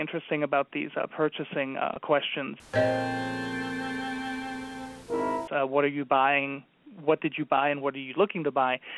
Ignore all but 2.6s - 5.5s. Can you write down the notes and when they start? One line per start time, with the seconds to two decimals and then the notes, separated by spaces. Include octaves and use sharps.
2.74 A#2 C#3 F3 A3 C4 C5 D#5
5.09 G#1 E4 A#4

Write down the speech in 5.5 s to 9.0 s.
uh, what are you buying? What did you buy and what are you looking to buy?